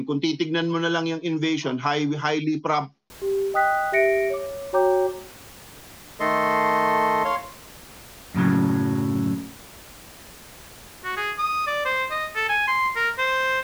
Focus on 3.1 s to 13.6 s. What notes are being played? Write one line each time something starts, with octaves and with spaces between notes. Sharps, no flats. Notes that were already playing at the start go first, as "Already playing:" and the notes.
G4
D#5 G5 D#6 F#6 B6
G4 E5 A#6 C#7 D7
C#5 D6
F#4 C#5 G5 A#5 D6 G6
D#3 A3 A4 D#5 C6
C#5 F5 C6
F#2 A2 C#3 F#3
F#4
G#4
D#6
D5
C5
D#5
A4
G#5
C6
A#4
C5